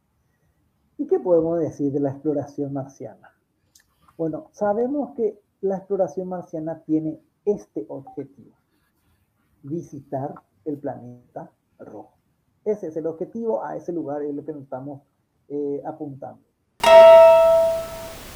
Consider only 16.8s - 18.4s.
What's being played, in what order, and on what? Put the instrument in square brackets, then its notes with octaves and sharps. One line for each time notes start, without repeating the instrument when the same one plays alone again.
[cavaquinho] E5 A#5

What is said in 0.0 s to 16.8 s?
¿Y qué podemos decir de la exploración marciana? Bueno, sabemos que la exploración marciana tiene este objetivo, visitar el planeta rojo. Ese es el objetivo, a ese lugar es lo que nos estamos eh, apuntando.